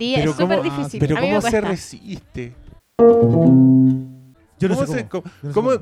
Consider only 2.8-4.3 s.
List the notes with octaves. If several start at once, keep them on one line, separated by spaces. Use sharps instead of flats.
A#3
A#3
A#2
E3
C3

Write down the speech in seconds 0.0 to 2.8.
día. pero Es súper cómo- difícil. Pero a mí me ¿cómo se resiste?